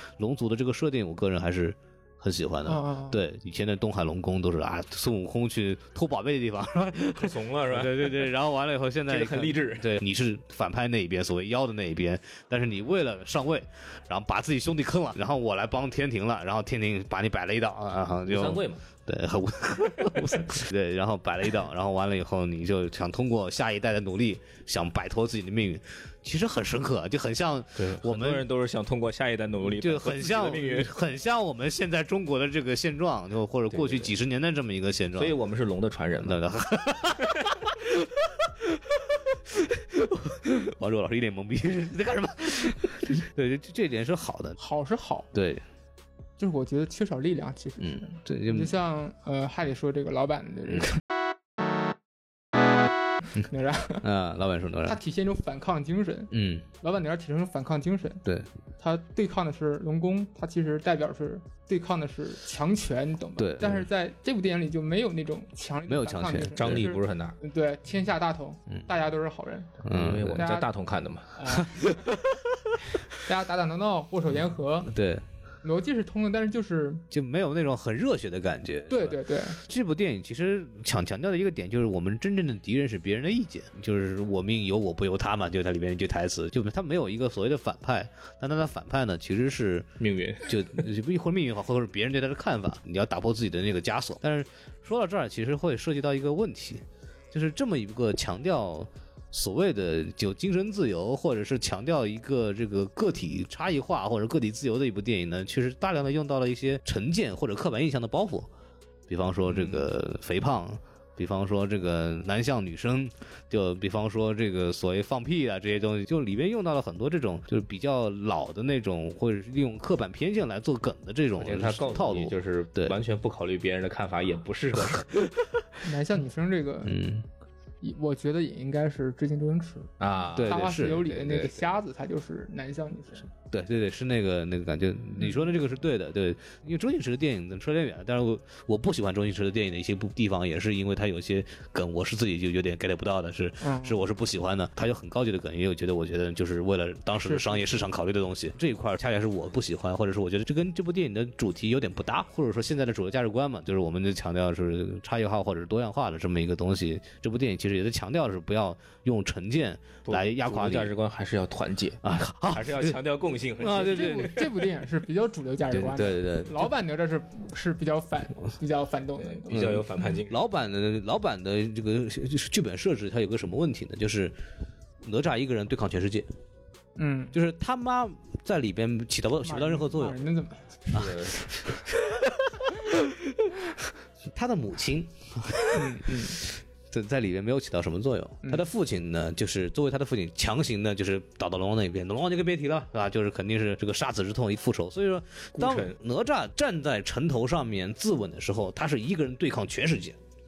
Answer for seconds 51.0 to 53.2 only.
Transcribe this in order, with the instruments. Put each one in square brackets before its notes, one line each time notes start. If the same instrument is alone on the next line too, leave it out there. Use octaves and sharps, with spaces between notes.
[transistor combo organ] E4 F#4
D#3 F#3 A3
B2 G#3 B3 D4 E4
E4 F#4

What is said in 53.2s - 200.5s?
个 哪吒，啊，老板说哪他吒，体现一种反抗精神。嗯，老板哪吒体现一种反抗精神，对，他对抗的是龙宫，他其实代表是对抗的是强权，你懂吧？对但是在这部电影里就没有那种强没有强权张力不是很大，嗯对，天下大同，嗯大家都是好人，嗯因为我们在大同看的嘛。啊，大家打打闹闹，握手言和，对，逻辑是通的，但是就是就没有那种很热血的感觉。对对对，这部电影其实强强调的一个点就是，我们真正的敌人是别人的意见，就是我命由我不由他嘛，就是它里面一句台词，就他没有一个所谓的反派，但他的反派呢其实是命运，就或者命运好，或者是别人对他的看法，你要打破自己的那个枷锁。但是说到这儿，其实会涉及到一个问题，就是这么一个强调所谓的就精神自由，或者是强调一个这个个体差异化或者个体自由的一部电影呢，其实大量的用到了一些成见或者刻板印象的包袱，比方说这个肥胖。比方说这个男向女生，就比方说这个所谓放屁啊这些东西，就里面用到了很多这种就是比较老的那种，或者是利用刻板偏见来做梗的这种他告套路。就是对完全不考虑别人的看法，也不是个男向女生这个，嗯，我觉得也应该是致敬周星驰，啊。对《大话是西游》里的那个瞎子，他就是男相女神。对对对，是那个那个感觉。你说的这个是对的，对，因为周星驰的电影说有点远，但是我我不喜欢周星驰的电影的一些部地方，也是因为他有些梗我是自己就有点 get 不到的，是嗯是我是不喜欢的。他有很高级的梗，也有觉得我觉得就是为了当时的商业市场考虑的东西，这一块恰恰是我不喜欢，或者是我觉得这跟这部电影的主题有点不搭，或者说现在的主流价值观嘛，就是我们就强调是差异化或者是多样化的这么一个东西。这部电影其实也在强调是不要用成见来压垮你。价值观还是要团结，啊，还是要强调共性。和 啊，对对这部这部电影是比较主流价值观的，对对对。老版哪吒是是比较反比较反动的，比较有反叛精神。老版的老版的这个剧本设置，它有个什么问题呢？就是哪吒一个人对抗全世界，嗯，就是他妈在里边起到起不到任何作用。那怎么？啊他的母亲，在在里边没有起到什么作用。他的父亲呢，就是作为他的父亲，强行的就是倒到龙王那边，龙王就更别提了，是吧？就是肯定是这个杀子之痛一复仇。所以说，当哪吒站在城头上面自刎的时候，他是一个人对抗全世界，